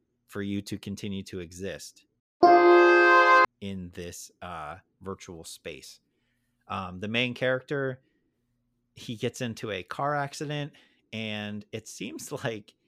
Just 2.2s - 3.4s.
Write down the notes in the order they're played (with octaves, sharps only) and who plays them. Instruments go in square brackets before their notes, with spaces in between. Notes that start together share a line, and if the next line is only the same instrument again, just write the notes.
[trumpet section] D4 G#4 C5 [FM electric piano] F4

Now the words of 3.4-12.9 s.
in this uh, virtual space. Um, the main character, he gets into a car accident, and it seems like